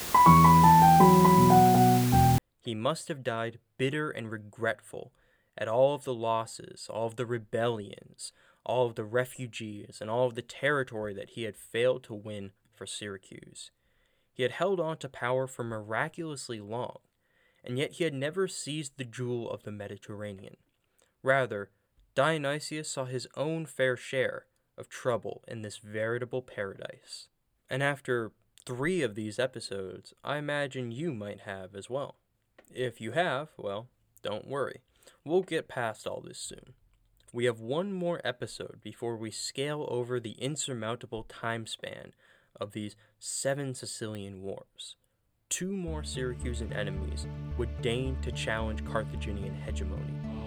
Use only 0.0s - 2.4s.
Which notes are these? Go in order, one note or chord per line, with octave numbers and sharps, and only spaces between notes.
B5
E2 C#6
B5
E2 A5
G5
F#3 B5
B5
B2
F#5
B2 F#5
E1 G5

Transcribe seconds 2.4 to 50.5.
He must have died bitter and regretful at all of the losses, all of the rebellions, all of the refugees, and all of the territory that he had failed to win for Syracuse. He had held on to power for miraculously long, and yet he had never seized the jewel of the Mediterranean. Rather, Dionysius saw his own fair share of trouble in this veritable paradise. And after three of these episodes, I imagine you might have as well. If you have, well, don't worry. We'll get past all this soon. We have one more episode before we scale over the insurmountable time span of these seven Sicilian wars two more Syracusan enemies would deign to challenge Carthaginian hegemony.